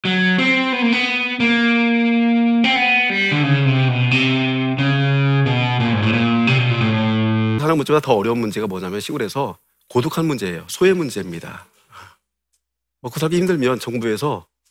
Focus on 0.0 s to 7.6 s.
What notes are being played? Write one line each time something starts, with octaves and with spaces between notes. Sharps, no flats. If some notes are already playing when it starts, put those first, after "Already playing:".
F#3
C4
B3
A#3
B3
A#3
C4
B3
G3
D3
C#3
C3
B2
C3
C#3
B2
A#2
G#2
A2
A#2
C3
B2
A#2
A2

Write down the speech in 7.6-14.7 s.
사는 문제보다 더 어려운 문제가 뭐냐면 시골에서 고독한 문제예요. 소외 문제입니다. 먹고 살기 힘들면 정부에서